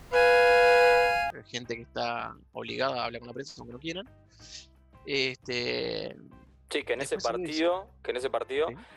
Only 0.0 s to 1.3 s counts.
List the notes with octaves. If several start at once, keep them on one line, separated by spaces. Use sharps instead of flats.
B4 F5 G#5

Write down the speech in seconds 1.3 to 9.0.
gente que está obligada a hablar con la prensa aunque no quieran. Este, Sí, que en ese partido, que en ese partido Sí.